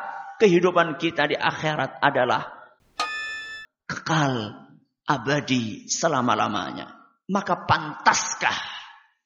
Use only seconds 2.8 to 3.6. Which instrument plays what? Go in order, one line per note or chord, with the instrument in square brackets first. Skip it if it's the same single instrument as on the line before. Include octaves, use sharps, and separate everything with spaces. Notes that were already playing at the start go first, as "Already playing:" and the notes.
[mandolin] D#6 [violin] E6 A6